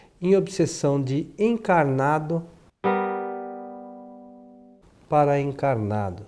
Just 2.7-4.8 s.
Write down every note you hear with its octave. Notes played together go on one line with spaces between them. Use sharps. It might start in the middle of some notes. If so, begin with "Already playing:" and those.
G3 B3 A#4